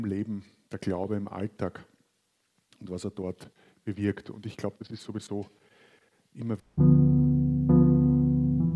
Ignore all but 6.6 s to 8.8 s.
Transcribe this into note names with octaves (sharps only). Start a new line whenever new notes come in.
D2 D3 F3 B3
D2 D3 F3 B3
E3